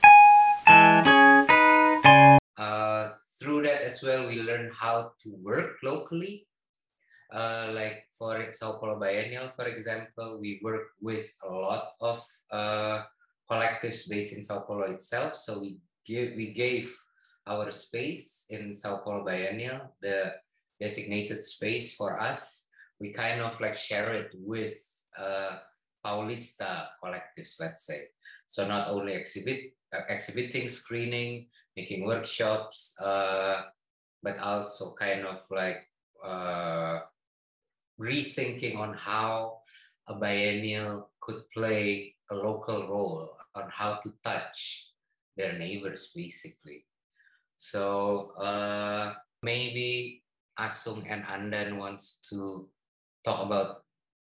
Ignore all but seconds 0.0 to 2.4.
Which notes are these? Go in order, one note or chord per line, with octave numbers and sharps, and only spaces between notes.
G#5
E3 G#3 A5
C#4 G#4 C#5
D#4 B4
C#3 D5 G#5 C6